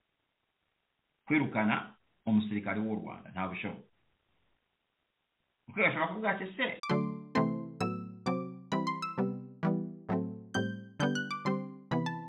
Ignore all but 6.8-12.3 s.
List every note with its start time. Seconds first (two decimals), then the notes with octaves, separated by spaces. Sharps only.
6.83 D6
6.89 D3 F#3 A3 C6
7.35 C3 E3 A3 C4 C6
7.80 A2 F#3 B3 E6
8.26 C3 F#3 C4 D6
8.72 E3 G3 C4 B5
8.87 C6
9.02 E6
9.18 C3 G3 B3
9.63 E3 G3 B3
10.09 A2 F#3 A3 C4
10.54 A2 G3 C4 G6
11.00 D3 G3 B3 G6
11.15 F#6
11.31 D6
11.45 D3 G3 C4 C6
11.91 C3 E3 B3 B5
12.06 A5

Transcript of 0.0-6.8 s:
kwirukana umusirikare w'u rwanda ntabwo bishoboka kuko ashobora kuvuga ati se